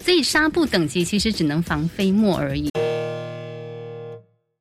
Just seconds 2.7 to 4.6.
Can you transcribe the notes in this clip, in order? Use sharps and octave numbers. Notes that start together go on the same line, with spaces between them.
A#2 D#3